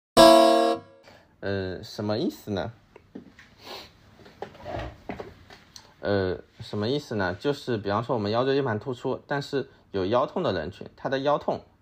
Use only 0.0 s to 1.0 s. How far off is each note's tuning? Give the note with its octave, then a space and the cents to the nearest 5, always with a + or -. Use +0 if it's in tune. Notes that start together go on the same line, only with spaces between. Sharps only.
A#3 +0 C#4 -30 E4 +10